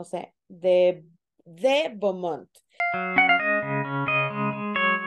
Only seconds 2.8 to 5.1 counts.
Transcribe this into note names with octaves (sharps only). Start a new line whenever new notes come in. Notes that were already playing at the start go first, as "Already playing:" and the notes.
Already playing: F5
F#3
C#4 F#5
F5
G#3 D#5
C#3
C#4
C#3 D#5
G#3
G#3
F#3 C#5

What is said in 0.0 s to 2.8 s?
sé, de, de Beaumont.